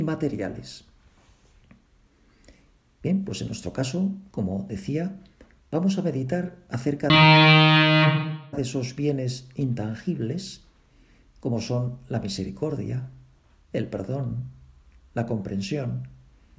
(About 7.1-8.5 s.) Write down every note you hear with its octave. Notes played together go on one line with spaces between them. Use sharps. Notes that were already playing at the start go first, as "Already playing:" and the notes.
Already playing: D#3